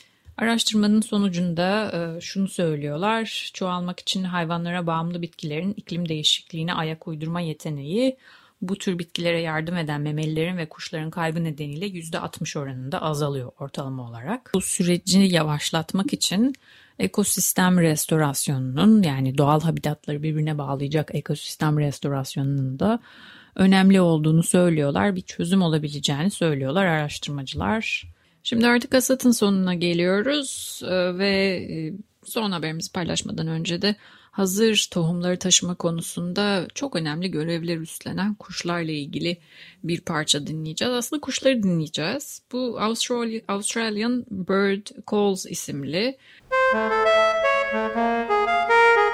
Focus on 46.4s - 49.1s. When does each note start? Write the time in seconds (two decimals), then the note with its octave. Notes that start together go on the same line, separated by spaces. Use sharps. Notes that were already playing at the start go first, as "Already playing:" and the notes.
46.52 C5
46.73 A3
46.90 A4
47.05 E5
47.44 C#5
47.73 A3
47.95 A#3
48.29 G#4
48.46 F5
48.69 A#4
48.96 G#4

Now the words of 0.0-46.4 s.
Araştırmanın sonucunda e, şunu söylüyorlar, çoğalmak için hayvanlara bağımlı bitkilerin iklim değişikliğine ayak uydurma yeteneği bu tür bitkilere yardım eden memelilerin ve kuşların kaybı nedeniyle %60 oranında azalıyor ortalama olarak. Bu süreci yavaşlatmak için ekosistem restorasyonunun yani doğal habitatları birbirine bağlayacak ekosistem restorasyonunun da önemli olduğunu söylüyorlar. Bir çözüm olabileceğini söylüyorlar araştırmacılar. Şimdi artık hasatın sonuna geliyoruz ee, ve e, son haberimizi paylaşmadan önce de hazır tohumları taşıma konusunda çok önemli görevler üstlenen kuşlarla ilgili bir parça dinleyeceğiz. Aslında kuşları dinleyeceğiz. Bu Australian Bird Calls isimli